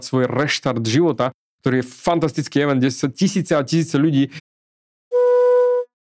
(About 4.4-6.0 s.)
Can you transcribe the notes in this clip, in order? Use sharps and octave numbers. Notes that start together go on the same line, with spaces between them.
B4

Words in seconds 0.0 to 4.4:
svoj reštart života, ktorý je fantastický event, kde sa tisíce a tisíce ľudí